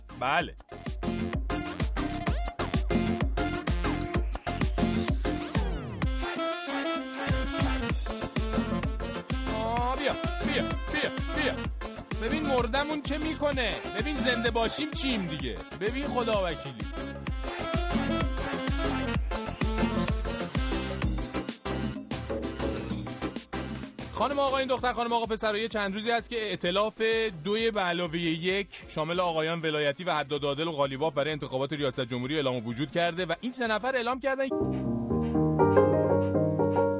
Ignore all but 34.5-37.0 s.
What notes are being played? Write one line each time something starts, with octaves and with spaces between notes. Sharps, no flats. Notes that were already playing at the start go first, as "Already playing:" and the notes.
Already playing: D#4 G4
C2
A#2
D#2
D#3
G2 G4 A#4
G#4 C5
D#3
C5 D#5
C5
G2 A#4 C#5
D#3 C5 D#5
G2 A#4 C#5
A#4 C#5